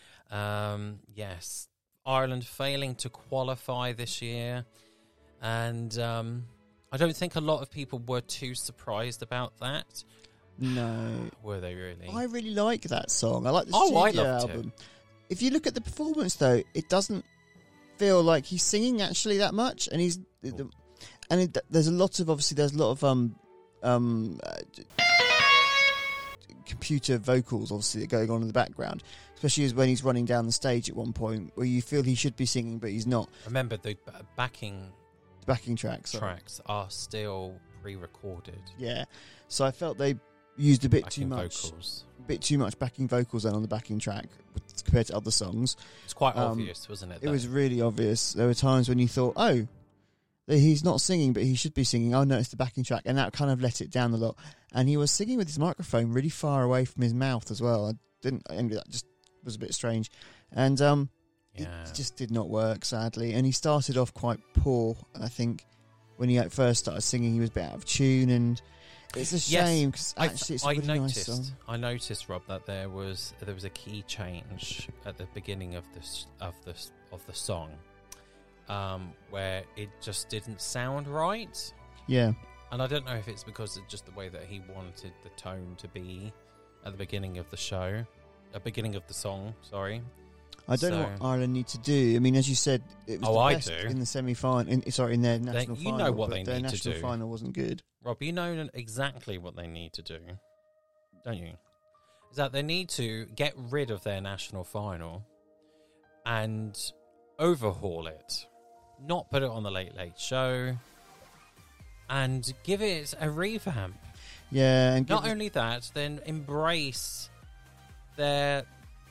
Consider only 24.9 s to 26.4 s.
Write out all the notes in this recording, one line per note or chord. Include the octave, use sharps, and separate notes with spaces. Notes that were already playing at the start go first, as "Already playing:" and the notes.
F5
F5
B4
D#5
C#5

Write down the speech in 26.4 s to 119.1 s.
computer vocals obviously that are going on in the background, especially as when he's running down the stage at one point where you feel he should be singing but he's not. Remember, the backing The backing tracks, sorry. tracks are still pre-recorded. yeah. So I felt they used a bit too much, vocals. a bit too much backing vocals then on the backing track compared to other songs. It's quite Um, obvious, wasn't it? It was really obvious. There were times when you thought, oh, that he's not singing, but he should be singing. Oh no, it's the backing track, and that kind of let it down a lot. And he was singing with his microphone really far away from his mouth as well. I didn't. I that just was a bit strange, and um, yeah. it just did not work sadly. And he started off quite poor. I think when he at first started singing, he was a bit out of tune, and it's a shame because I, actually it's a I really noticed. nice song. I noticed, Rob, that there was there was a key change at the beginning of this of this of the song, um, where it just didn't sound right. Yeah, And I don't know if it's because of just the way that he wanted the tone to be at the beginning of the show, at the beginning of the song. Sorry. I don't know what Ireland need to do. I mean, as you said, it was Oh, the I do. in the semi-final. Sorry, in their national you know what they their need to national do. final wasn't good. Rob, you know exactly what they need to do, don't you? Is that they need to get rid of their national final and overhaul it, not put it on the Late Late Show, and give it a revamp. Yeah, and Not only that, then embrace their